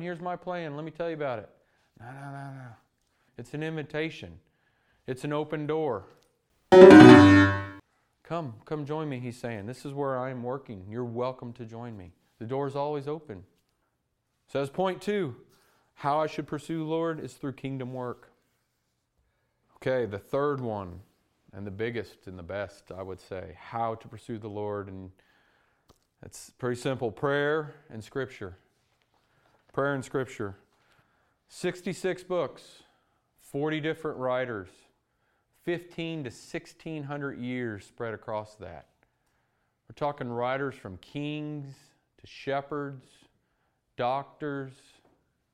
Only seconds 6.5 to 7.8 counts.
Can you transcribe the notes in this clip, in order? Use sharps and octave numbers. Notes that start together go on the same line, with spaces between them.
F#3
G3
G#2
B2
G2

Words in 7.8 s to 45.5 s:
Come, come join me, he's saying. This is where I am working. You're welcome to join me. The door is always open. So, as point two, how I should pursue Lord is through kingdom work. Okay, the third one, and the biggest and the best, I would say, how to pursue the Lord. And it's pretty simple prayer and scripture. Prayer and scripture. 66 books, 40 different writers, 15 to 1600 years spread across that. We're talking writers from kings to shepherds, doctors,